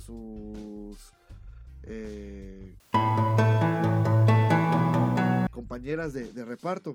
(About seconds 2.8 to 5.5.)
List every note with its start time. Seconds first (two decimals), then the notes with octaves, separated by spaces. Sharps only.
2.94 A2 B5
3.17 A2
3.38 A3
3.61 E3
3.84 A2
4.05 A2
4.28 A3
4.50 E3
4.72 B1
4.94 B1
5.17 F#3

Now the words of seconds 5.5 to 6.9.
compañeras de, de reparto,